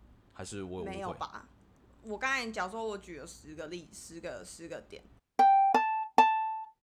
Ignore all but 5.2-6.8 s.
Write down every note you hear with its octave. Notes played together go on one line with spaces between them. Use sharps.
G5
A5
A5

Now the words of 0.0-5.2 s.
还是我误会没有？吧？我刚才假如说我举了十个例，十个十个点，